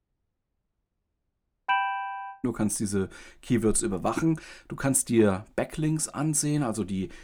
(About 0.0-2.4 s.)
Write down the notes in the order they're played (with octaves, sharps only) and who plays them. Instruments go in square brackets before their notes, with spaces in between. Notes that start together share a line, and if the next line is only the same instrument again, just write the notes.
[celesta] G5 B5 G6 D7 E7 F#7